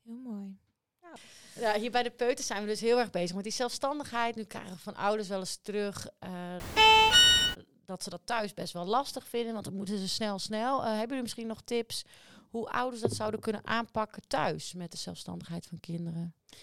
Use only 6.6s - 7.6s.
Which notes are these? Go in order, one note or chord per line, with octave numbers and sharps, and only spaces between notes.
A4
F#6 A#6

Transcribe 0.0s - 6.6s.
Heel mooi. Ja, hier bij de peuters zijn we dus heel erg bezig met die zelfstandigheid. Nu krijgen we van ouders wel eens terug eh,